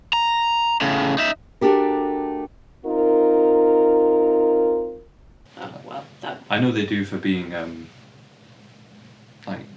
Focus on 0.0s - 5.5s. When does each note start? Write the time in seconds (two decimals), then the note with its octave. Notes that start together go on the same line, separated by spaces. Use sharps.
0.13 A#5
0.81 A2 C#3
1.18 D#4 E5
1.61 A3 D4 F#4 G4 A#4
2.85 C4 D#4 F4 A#4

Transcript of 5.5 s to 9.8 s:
Oh, well, that I know they do for being um, like